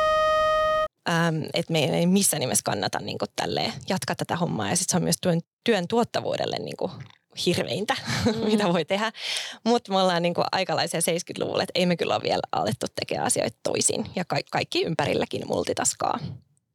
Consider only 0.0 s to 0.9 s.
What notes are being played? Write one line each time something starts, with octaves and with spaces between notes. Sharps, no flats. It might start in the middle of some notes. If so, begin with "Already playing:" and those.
Already playing: D#5